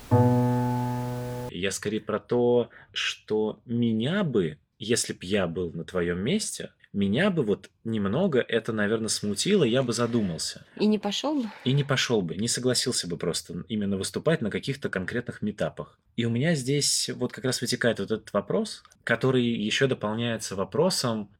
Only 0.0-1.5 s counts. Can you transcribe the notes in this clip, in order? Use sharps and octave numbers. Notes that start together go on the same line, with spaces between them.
B2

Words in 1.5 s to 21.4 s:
Я скорее про то, что меня бы, если б я был на твоем месте, меня бы вот немного это, наверное, смутило, я бы задумался. И не пошел бы? И не пошел бы, не согласился бы просто именно выступать на каких-то конкретных метапах. И у меня здесь вот как раз вытекает вот этот вопрос, который еще дополняется вопросом,